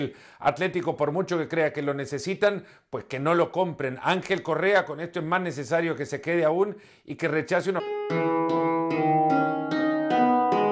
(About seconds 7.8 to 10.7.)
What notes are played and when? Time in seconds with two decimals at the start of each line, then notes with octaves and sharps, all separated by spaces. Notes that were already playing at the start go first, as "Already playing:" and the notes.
Already playing: G#4
8.10 E3
8.49 E3
8.90 D#3
9.30 C#4
9.71 D#4
10.10 B3
10.52 G#3